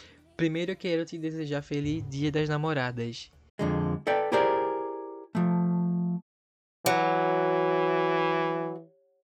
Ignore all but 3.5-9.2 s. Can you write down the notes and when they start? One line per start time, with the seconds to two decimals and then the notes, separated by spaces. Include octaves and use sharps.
3.59 F2 D3 G#3
4.07 A4 B4 D5 G5
4.32 E4 G4 G#4 A#4 C5 D5
5.35 F3 A3
6.86 E3 F#3